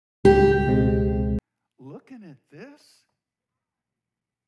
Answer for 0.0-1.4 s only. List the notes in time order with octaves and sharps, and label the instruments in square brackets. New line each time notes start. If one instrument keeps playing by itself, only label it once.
[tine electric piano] C#2 [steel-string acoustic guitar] G4
[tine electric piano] B2 G#3 C4